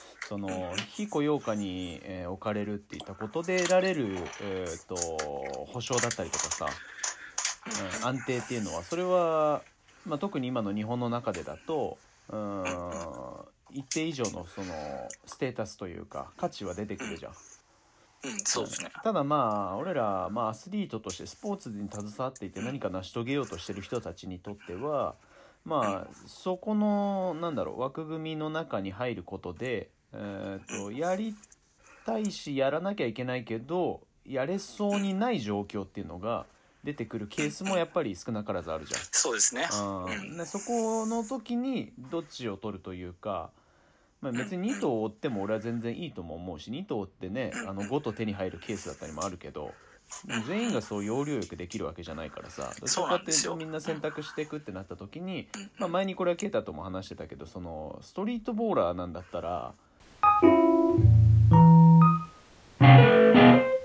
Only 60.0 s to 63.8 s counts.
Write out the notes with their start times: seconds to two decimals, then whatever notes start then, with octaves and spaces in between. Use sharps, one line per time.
60.23 G#5 D#6
60.43 C#4 E4 F4
60.98 E2 A2
61.51 E3 A#5
62.02 D#6
62.81 C3 C#4 F5 G5
62.98 A3 B4
63.34 B3 G#4 D#5 F5 G5
63.54 C5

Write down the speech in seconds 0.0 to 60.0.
その非雇用下に、えー置かれるっていったことで得られる、えー、と保障だったりとかさ、うん、安定っていうのはそれは、まあ、特に今の日本の中でだとうん一定以上のそのステータスというか価値は出てくるじゃん。うん、そうですね。ただまあ俺ら、まあ、アスリートとしてスポーツに携わっていて何か成し遂げようとしてる人たちにとってはまあそこのなんだろう枠組みの中に入ることで、えー、とやりたいしやらなきゃいけないけどやれそうにない状況っていうのが出てくるケースもやっぱり少なからずあるじゃん。そうですね。うん、でそこの時にどっちを取るというか、まあ、別に2頭を追っても俺は全然いいとも思うし2頭追ってねあの5頭手に入るケースだったりもあるけど 全員がそう要領よくできるわけじゃないからさどっちかっていうとみんな選択していくってなった時に、まあ、前にこれは啓太とも話してたけどそのストリートボーラーなんだったら